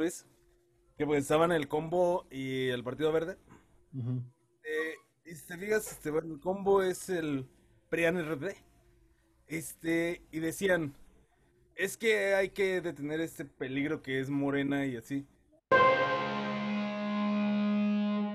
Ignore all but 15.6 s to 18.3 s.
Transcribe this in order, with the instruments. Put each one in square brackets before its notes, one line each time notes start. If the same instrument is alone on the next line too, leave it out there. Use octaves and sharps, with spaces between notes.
[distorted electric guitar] G#3 F5 [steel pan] C5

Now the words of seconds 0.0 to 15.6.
Luis, que pues estaban el combo y el Partido Verde. Eh, y si te fijas, este, bueno, el combo es el PRIAN RD. Este, y decían, es que hay que detener este peligro que es Morena y así.